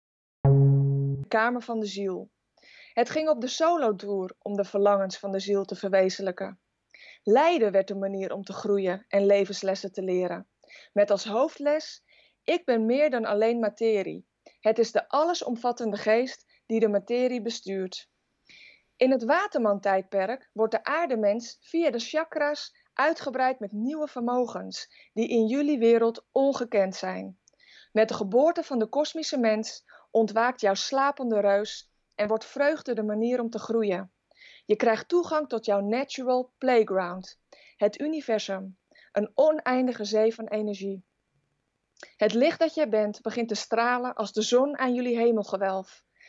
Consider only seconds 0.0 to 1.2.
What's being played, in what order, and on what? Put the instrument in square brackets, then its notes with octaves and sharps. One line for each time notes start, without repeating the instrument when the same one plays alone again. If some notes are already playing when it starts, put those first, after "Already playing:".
[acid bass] C#3